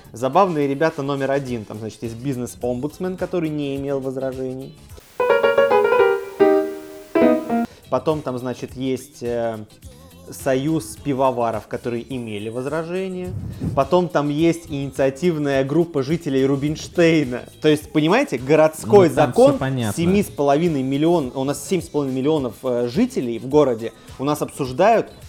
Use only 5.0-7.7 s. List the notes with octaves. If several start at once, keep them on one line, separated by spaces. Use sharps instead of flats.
B4
A#4 C#5
A#4 C#5
A#4 C#5
G#4 B4
A#4
B4
G4 A#4
D#4 G4
E4
B3 D#4
A#3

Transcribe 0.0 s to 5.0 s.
забавные ребята номер один, там, значит, есть бизнес-омбудсмен, который не имел возражений.